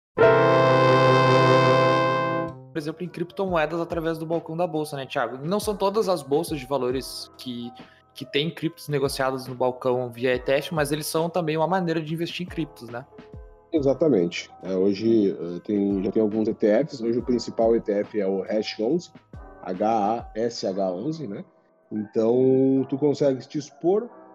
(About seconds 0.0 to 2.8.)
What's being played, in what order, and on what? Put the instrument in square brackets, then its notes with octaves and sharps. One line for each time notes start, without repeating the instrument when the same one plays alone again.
[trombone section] A1 E3 [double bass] C3 [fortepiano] A4 A#4 E5 [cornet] C5